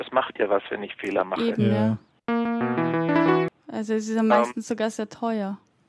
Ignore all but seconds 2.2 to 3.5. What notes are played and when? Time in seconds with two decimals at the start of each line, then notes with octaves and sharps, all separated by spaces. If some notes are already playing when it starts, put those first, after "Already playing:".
2.28 A#3
2.45 A#3
2.61 B2
2.77 E3
2.93 E3
3.09 D4
3.16 E4
3.26 E3 F#4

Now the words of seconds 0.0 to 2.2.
Es macht ja was, wenn ich Fehler mache. Eben, ja.